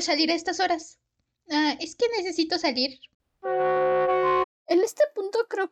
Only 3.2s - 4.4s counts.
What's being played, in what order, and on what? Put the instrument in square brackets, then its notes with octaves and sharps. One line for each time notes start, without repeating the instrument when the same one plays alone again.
[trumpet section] F#4 [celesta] C5
[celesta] C5
C5
C5
[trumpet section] F#4 [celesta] F#5
[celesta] C6